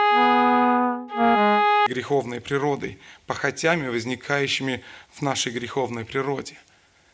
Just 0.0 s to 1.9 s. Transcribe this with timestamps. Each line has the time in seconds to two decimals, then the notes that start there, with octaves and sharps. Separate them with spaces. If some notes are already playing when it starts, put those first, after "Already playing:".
Already playing: G#4
0.13 B3
1.15 A#3 G#4
1.36 G#3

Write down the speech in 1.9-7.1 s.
греховной природой, похотями, возникающими в нашей греховной природе.